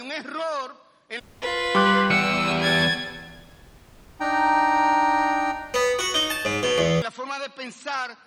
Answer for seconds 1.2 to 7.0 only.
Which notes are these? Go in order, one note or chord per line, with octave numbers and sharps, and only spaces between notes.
F4 B4
G3 C6 D6 F#6
E2 F#5 E6 C#7
G#6 A6
D4 D#4 G5 A#5
B3
F#4
D#4
A5
G#2
B2
E2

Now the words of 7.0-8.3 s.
la forma de pensar